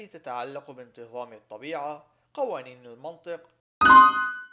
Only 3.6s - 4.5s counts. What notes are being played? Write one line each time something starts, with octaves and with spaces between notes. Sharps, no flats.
C6 D#6 F#6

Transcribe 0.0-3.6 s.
تتعلق بانتظام الطبيعة قوانين المنطق